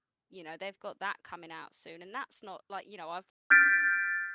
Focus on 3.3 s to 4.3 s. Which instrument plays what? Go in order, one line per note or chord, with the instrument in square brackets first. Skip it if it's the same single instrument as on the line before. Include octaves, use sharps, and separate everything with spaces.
[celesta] F6 G6 A6 B6 D7